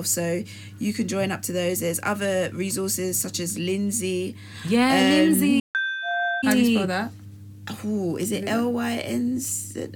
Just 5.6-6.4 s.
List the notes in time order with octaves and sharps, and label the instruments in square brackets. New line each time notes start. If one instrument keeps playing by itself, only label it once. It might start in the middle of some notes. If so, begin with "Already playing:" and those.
[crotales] G6
[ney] F5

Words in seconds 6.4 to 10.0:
How do you spell that? Oh, is it L Y N Z?